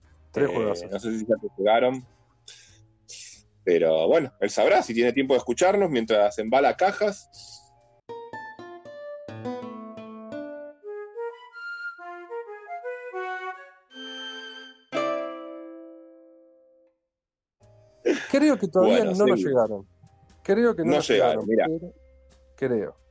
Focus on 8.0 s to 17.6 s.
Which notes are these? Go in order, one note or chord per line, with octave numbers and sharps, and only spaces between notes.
A#4
A5
F4
D5
A2
B3
A3
A3
D4
G#4
A#4
B5
F6
F4
A#4
G#4
F5
B4
F#4
C#5
C4 A4 G6
C4 E4 D5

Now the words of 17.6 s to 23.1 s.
Creo que todavía Bueno, no nos sí. llegaron. Creo que no, No llegaron, llegaron. mira. Creo.